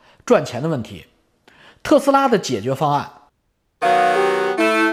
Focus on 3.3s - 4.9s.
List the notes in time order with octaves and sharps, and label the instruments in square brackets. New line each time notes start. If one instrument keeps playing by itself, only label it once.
[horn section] D#3 F#3 B3 [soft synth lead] F5
[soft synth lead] G4
[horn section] A3 [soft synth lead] E4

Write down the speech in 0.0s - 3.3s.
赚钱的问题。特斯拉的解决方案